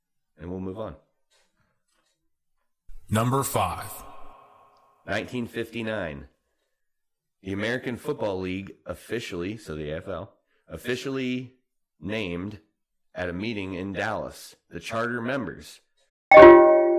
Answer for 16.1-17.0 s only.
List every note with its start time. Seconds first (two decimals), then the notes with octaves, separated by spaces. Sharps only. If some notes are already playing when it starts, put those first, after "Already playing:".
16.31 G5
16.34 D#5
16.37 G4
16.39 C#5
16.42 F4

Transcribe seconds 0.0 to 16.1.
and we'll move on. Number five. 1959, the American Football League officially, so the AFL, officially named at a meeting in Dallas. The charter members